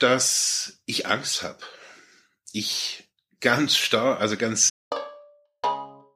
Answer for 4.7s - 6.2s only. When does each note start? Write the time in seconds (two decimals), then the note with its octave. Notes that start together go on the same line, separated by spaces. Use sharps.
4.92 C#5 D5
5.64 C#3 G#3 B5